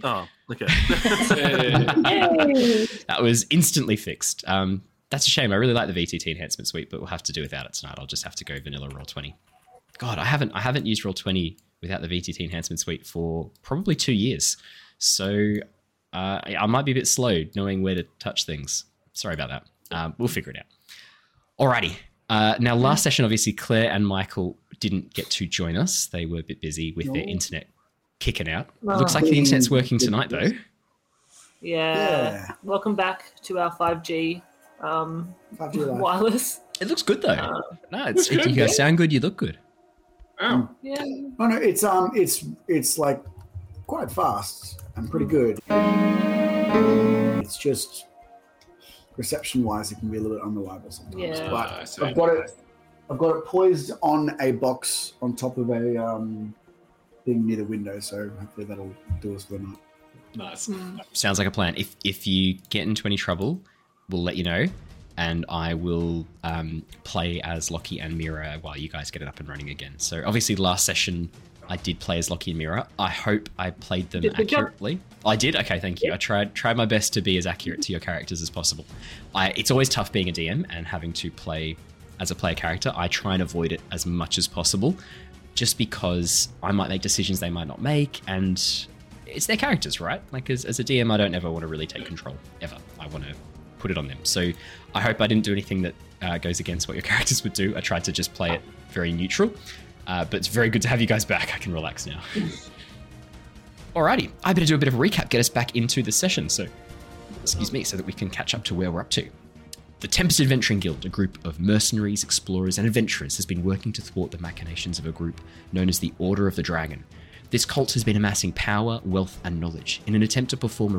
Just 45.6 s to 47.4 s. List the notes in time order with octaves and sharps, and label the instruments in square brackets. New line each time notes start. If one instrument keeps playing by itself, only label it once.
[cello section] F#3 A#3 D#4 [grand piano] G#3
[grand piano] G#3
[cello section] A#2 F#3 A#3 C#4 [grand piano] A3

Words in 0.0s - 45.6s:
Oh, okay. Yay! That That was instantly fixed. Um, that's a shame. I really like the VTT enhancement suite, but we'll have to do without it tonight. I'll just have to go vanilla Roll20. God, I haven't I haven't used Roll20 without the VTT enhancement suite for probably two years. So uh, I I might be a bit slow knowing where to touch things. Sorry about that. Um, we'll figure it out. Alrighty. Uh, now, last session, obviously, Claire and Michael didn't get to join us. They were a bit busy with their internet kicking out. Oh. Looks like the internet's working tonight, though. Yeah. Yeah. Welcome back to our 5G um, 5G wireless. It looks good, though. Uh, no, it's, looks good, you guys yeah. sound good. You look good. Oh, yeah. No, no, it's um, it's it's like quite fast and pretty good.